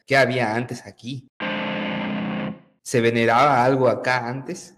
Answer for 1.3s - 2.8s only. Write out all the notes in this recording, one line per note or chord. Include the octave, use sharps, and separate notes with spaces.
F2 D3 G#3 D4 C5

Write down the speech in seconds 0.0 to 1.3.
¿Qué había antes aquí?